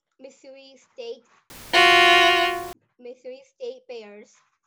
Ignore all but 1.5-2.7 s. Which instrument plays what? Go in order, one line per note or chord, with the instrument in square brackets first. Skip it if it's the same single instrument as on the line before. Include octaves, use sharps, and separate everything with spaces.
[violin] F4 F#4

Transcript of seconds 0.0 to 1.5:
Missouri State